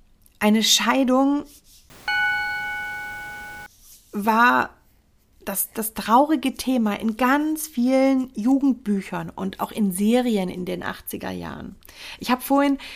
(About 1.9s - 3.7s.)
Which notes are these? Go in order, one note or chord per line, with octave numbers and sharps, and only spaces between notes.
G#5 F#6 C#7 F#7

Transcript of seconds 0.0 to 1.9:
eine Scheidung